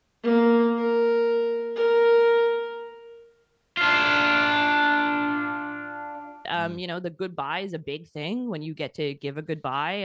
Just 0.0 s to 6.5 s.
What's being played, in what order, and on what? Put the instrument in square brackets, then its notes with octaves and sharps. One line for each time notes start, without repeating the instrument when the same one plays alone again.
[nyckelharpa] A#3
A#4
A#4
[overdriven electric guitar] D4 F4